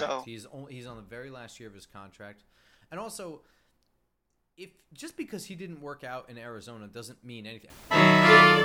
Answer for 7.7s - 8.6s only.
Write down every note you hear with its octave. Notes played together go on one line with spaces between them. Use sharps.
D#3 F#3 D#4 E5 A5 B5
F4 A4 D5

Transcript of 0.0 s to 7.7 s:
So- He's only, he's on the very last year of his contract, and also, if just because he didn't work out in Arizona doesn't mean anything.